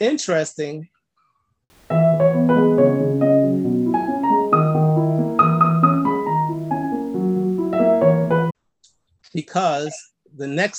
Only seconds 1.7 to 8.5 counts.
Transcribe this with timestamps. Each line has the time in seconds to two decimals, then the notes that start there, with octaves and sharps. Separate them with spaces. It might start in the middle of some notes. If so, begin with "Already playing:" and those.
1.90 E3 E5
2.12 E3
2.20 C#5
2.33 B3
2.49 B4
2.56 G#3
2.78 C#3 C#5
3.00 C#3
3.21 C#4 D#5
3.43 F#3
3.64 B2
3.86 E4
3.94 G#5
4.08 C#4
4.23 A#5
4.30 G#3
4.52 D#3 D#6
4.75 D#3
4.96 E4
5.18 A#3
5.39 E3 D#6
5.61 E3 D#6
5.83 C#4 D#6
6.04 G#3 B5
6.26 D#3 A#5
6.49 E4
6.71 C#4 G#5
6.92 A#3
7.14 F#3
7.36 F#3
7.58 E4
7.73 E5
7.79 A#3
8.01 E3 C#5
8.23 E3
8.31 B4